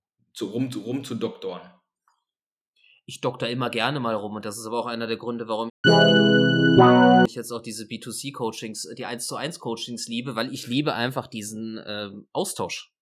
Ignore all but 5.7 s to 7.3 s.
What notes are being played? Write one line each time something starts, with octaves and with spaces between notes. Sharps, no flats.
C3 E3 G#3 F#6
B2 F#3 B3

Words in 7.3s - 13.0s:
ich jetzt auch diese B2C-Coachings, die 1 zu 1 Coachings liebe, weil ich liebe einfach diesen ähm, Austausch.